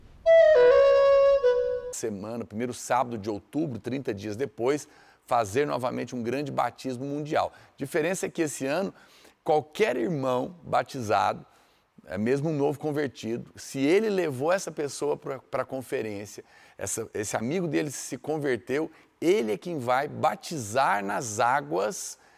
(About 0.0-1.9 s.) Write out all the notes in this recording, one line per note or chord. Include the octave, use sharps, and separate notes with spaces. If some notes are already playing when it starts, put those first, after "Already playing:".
E5
D#5
B4
C#5
B4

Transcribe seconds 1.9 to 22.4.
semana, primeiro sábado de outubro, 30 dias depois, fazer novamente um grande batismo mundial. Diferença é que esse ano, qualquer irmão batizado, é mesmo um novo convertido, se ele levou essa pessoa para a conferência, essa, esse amigo dele se converteu, ele é quem vai batizar nas águas